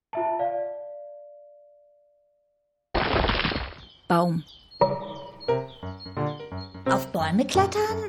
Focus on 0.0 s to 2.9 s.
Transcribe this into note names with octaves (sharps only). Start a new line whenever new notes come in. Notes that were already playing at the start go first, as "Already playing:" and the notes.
F4 E5 A5
D5 F5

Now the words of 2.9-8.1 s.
Baum. Auf Bäume klettern?